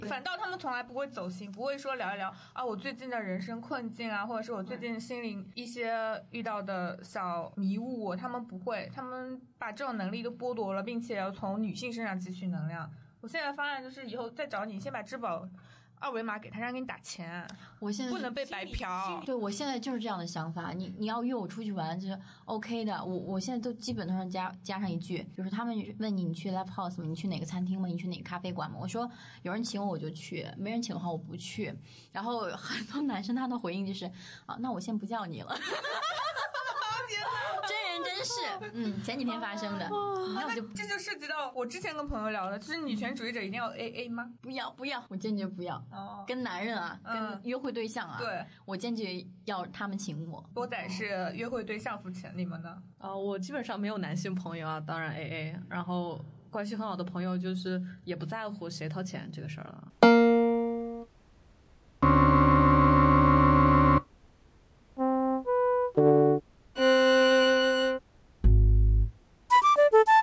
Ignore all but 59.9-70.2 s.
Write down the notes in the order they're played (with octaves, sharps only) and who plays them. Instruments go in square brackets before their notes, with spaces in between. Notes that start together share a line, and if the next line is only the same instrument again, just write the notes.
[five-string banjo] A#3
[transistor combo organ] D2 C4 C#4
[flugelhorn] C4
B4
[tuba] D3 [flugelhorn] F#4
[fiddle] C4 F#6
[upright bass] G#1
[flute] B5
D6
D5
A4
A5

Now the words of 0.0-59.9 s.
反倒他们从来不会走心，不会说聊一聊啊，我最近的人生困境啊，或者是我最近心灵一些遇到的小迷雾，他们不会，他们把这种能力都剥夺了，并且要从女性身上汲取能量。我现在方案就是以后再找你，先把支付宝二维码给他，让给你打钱。我现在不能被白嫖。对，我现在就是这样的想法。你你要约我出去玩，就是 OK 的。我我现在都基本都上加加上一句，就是他们问你你去 Live House 吗？你去哪个餐厅吗？你去哪个咖啡馆吗？我说有人请我我就去，没人请的话我不去。然后很多男生他的回应就是啊，那我先不叫你了。是，嗯，前几天发生的，那我就这就涉及到我之前跟朋友聊的，就是女权主义者一定要 A A 吗？不要不要，我坚决不要。哦，跟男人啊，跟约会对象啊，对，我坚决要他们请我。多仔是约会对象付钱，你们呢？啊，我基本上没有男性朋友啊，当然 A A。然后关系很好的朋友，就是也不在乎谁掏钱这个事儿了。